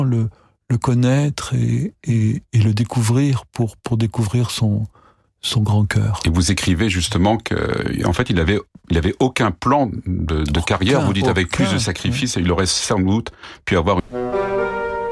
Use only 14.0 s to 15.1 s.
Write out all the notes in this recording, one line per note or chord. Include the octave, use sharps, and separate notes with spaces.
B2
G3
A#4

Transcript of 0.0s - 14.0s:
le le connaître et, et, et le découvrir pour pour découvrir son son grand cœur. Et vous écrivez justement que, en fait, il avait, il avait aucun plan de, de carrière. Vous dites avec plus de sacrifices, il aurait sans doute pu avoir